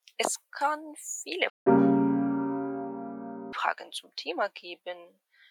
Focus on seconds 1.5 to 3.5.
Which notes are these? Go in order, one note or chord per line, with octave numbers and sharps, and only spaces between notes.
C#3 G3 A#3